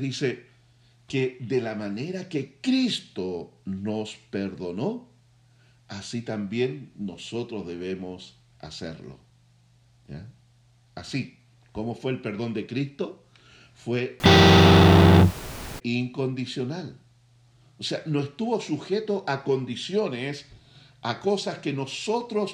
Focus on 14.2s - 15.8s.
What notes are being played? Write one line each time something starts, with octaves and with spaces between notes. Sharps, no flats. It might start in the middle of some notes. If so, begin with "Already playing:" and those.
F#2 E3 G4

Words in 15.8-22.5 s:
incondicional. O sea, no estuvo sujeto a condiciones, a cosas que nosotros